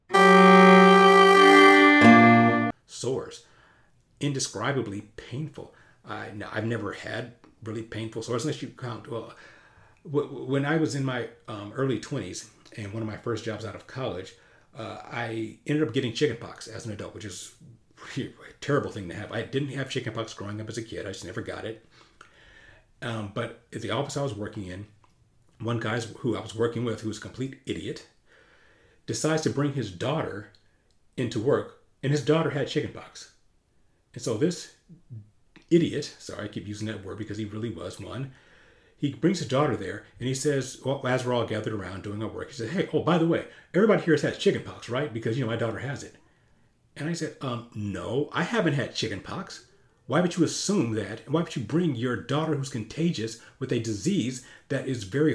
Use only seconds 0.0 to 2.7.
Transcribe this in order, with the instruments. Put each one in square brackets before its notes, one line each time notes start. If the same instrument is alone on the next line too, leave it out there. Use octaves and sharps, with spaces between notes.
[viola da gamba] F#3 [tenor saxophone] G4
[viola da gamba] D4
[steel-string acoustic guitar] A#2 A#3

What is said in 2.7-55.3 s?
sores, indescribably painful. I, I've never had really painful sores unless you count. Well, when I was in my um, early 20s and one of my first jobs out of college, uh, I ended up getting chickenpox as an adult, which is a terrible thing to have. I didn't have chickenpox growing up as a kid. I just never got it. Um, but at the office I was working in, one guy who I was working with, who was a complete idiot, decides to bring his daughter into work, and his daughter had chickenpox. And so this idiot, sorry, I keep using that word because he really was one, he brings his daughter there and he says, well, as we're all gathered around doing our work, he says, hey, oh, by the way, everybody here has had chickenpox, right? Because, you know, my daughter has it. And I said, um, no, I haven't had chicken pox. Why would you assume that? And Why would you bring your daughter who's contagious with a disease that is very